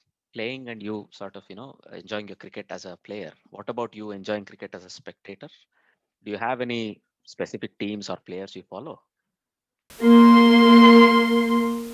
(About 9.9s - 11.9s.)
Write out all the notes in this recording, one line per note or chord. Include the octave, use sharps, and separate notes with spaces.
A#3 C6